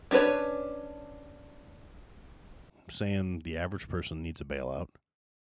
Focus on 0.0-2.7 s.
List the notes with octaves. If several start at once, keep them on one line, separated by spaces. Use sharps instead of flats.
C#4 D4 A4 B4 C#5